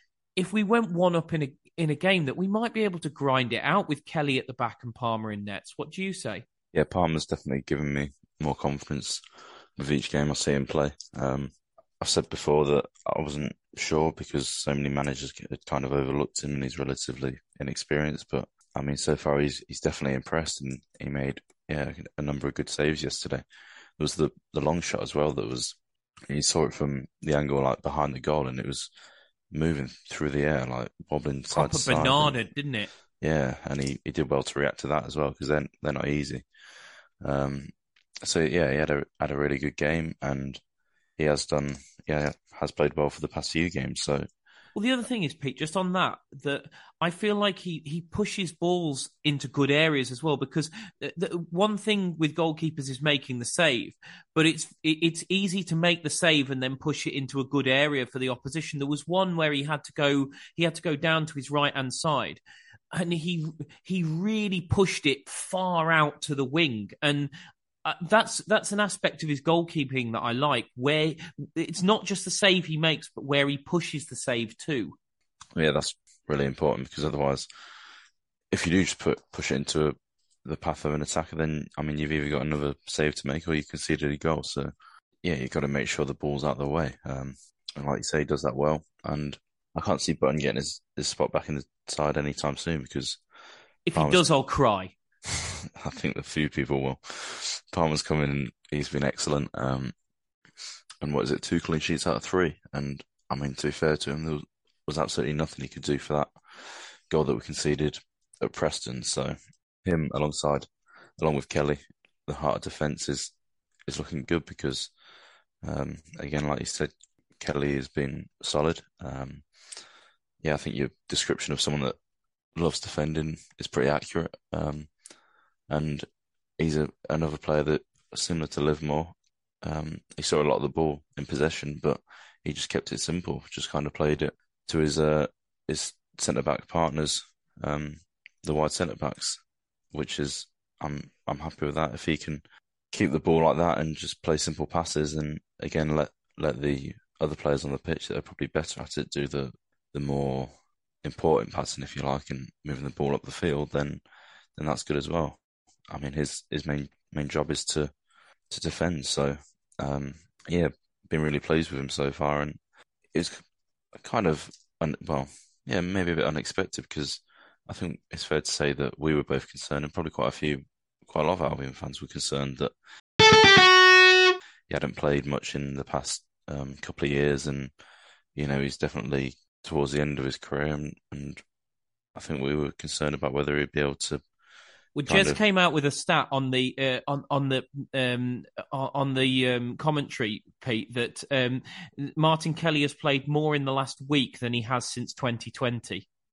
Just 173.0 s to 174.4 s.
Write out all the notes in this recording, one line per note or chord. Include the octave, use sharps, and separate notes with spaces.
A4
A4
G4
F#4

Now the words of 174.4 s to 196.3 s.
he hadn't played much in the past um, couple of years, and you know he's definitely towards the end of his career, and, and I think we were concerned about whether he'd be able to Well, just of- came out with a stat on the uh, on on the um, on on the um, commentary, Pete, that um, Martin Kelly has played more in the last week than he has since 2020.